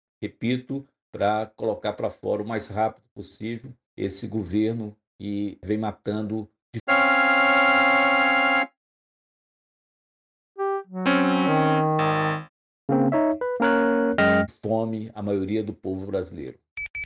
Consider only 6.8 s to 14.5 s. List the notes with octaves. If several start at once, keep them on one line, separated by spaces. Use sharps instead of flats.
C4 C#4 C#5 F5 F6
G4
F#3
C4 C#4
D#3
G#1
C#3 A#3 C4
D#4 C#5 E5
B4
A#3 C#4 A#4 C#5 F#6
F#2 G#3 D#5 G5 F6 A#6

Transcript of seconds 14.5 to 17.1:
fome a maioria do povo brasileiro.